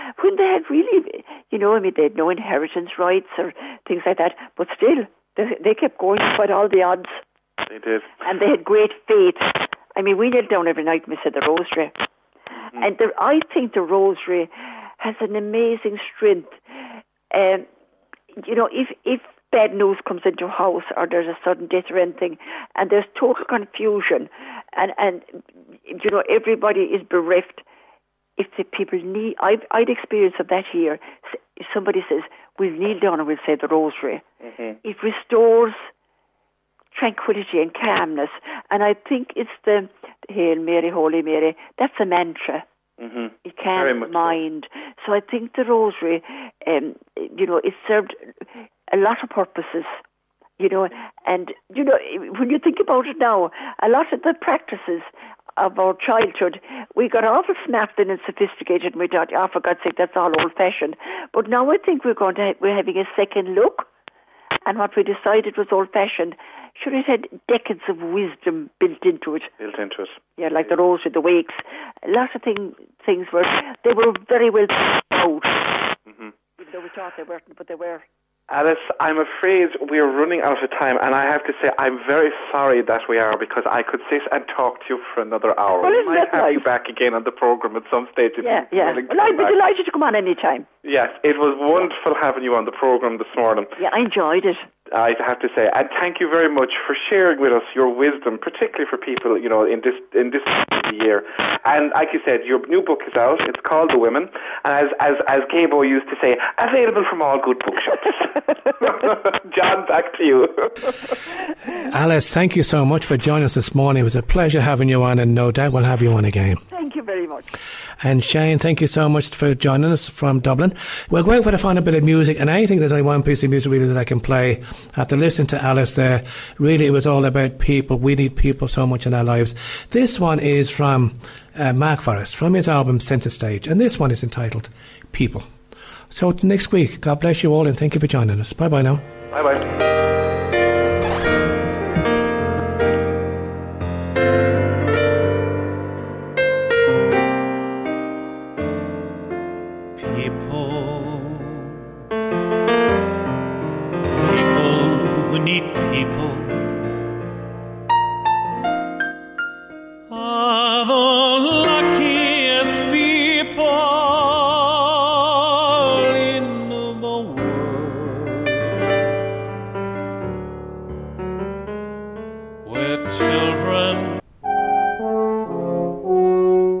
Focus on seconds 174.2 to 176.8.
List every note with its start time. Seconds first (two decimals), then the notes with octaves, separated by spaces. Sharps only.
174.44 F#2 C#3 G#3 F#5 G5
175.00 A3
175.46 C#3 F3
176.05 F#3 F#4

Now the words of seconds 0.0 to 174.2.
when they had really, you know, I mean, they had no inheritance rights or things like that, but still, they, they kept going despite all the odds They did. and they had great faith. I mean, we knelt down every night and we said the rosary. And the, I think the rosary has an amazing strength. Um, you know, if if bad news comes into a house or there's a sudden death or anything, and there's total confusion, and and you know everybody is bereft. If the people need, I've I'd experience of that here. If somebody says we'll kneel down and we'll say the rosary, hmm it restores tranquility and calmness. And I think it's the Hail Mary, Holy Mary. That's a mantra. hmm It Very calms much the so. mind. So. I think the rosary, um, you know, it served a lot of purposes You know, and you know when you think about it now, a lot of the practices of our childhood, we got awful smart in and sophisticated, and we thought, oh, for God's sake, that's all old fashioned. But now I think we're going to we're having a second look, and what we decided was old fashioned. Should it had decades of wisdom built into it? Built into it. Yeah, like the rose with the wakes. A lot of thing, things were they were very well thought out. Mm-hmm. Even though we thought they weren't, but they were. Alice, I'm afraid we're running out of time, and I have to say I'm very sorry that we are because I could sit and talk to you for another hour. Well, we might have you back again on the program at some stage. if Yeah, yeah. Well, I'd be back. delighted to come on any time. Yes, it was wonderful having you on the program this morning. Yeah, I enjoyed it. I have to say, and thank you very much for sharing with us your wisdom, particularly for people, you know, in this in this year. And like you said, your new book is out. It's called The Women, and as as as Gaybo used to say, available from all good bookshops. John, back to you. Alice, thank you so much for joining us this morning. It was a pleasure having you on, and no doubt we'll have you on again. Thank you very much. And Shane, thank you so much for joining us from Dublin. We're going for the final bit of music, and I think there's only one piece of music really that I can play. After listening to Alice there, really it was all about people. We need people so much in our lives. This one is from uh, Mark Forrest, from his album Centre Stage, and this one is entitled People. So next week, God bless you all, and thank you for joining us. Bye bye now. bye bye.